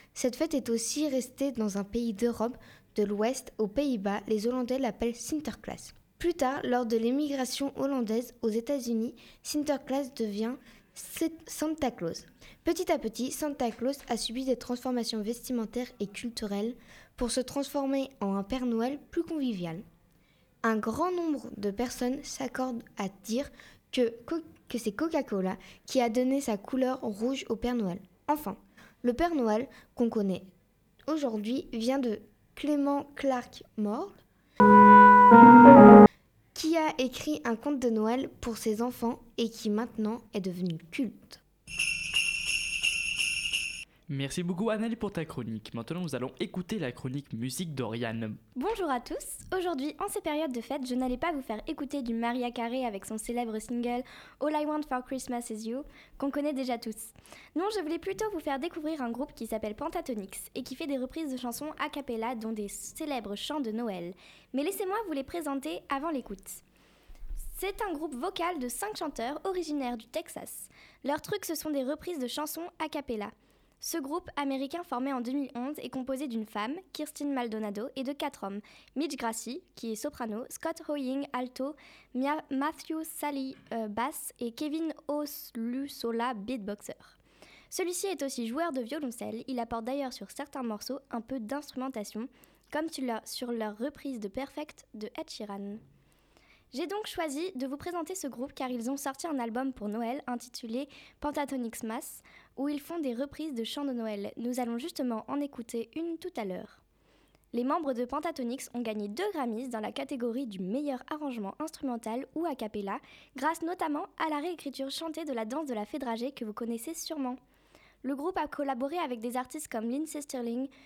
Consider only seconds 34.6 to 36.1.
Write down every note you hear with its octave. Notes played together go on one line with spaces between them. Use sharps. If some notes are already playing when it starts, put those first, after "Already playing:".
Already playing: G#3 B4
A#3 A#4
B3
C#4
G#3 G#4
A#3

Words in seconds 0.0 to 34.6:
Cette fête est aussi restée dans un pays d'Europe de l'Ouest, aux Pays-Bas. Les Hollandais l'appellent Sinterklaas. Plus tard, lors de l'émigration hollandaise aux États-Unis, Sinterklaas devient Santa Claus. Petit à petit, Santa Claus a subi des transformations vestimentaires et culturelles pour se transformer en un Père Noël plus convivial. Un grand nombre de personnes s'accordent à dire que, c'est Coca-Cola qui a donné sa couleur rouge au Père Noël. Enfin, le Père Noël qu'on connaît aujourd'hui vient de Clément Clark Morle,